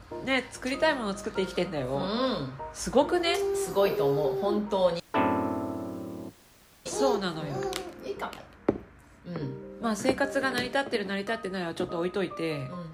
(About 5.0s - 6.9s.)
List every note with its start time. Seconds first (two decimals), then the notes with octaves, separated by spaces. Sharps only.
5.14 F#2 A2 C4 D4 E4 A4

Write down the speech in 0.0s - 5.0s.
ね作りたいものを作って生きてんだよ、うすごくね。んすごいと思う。本当に。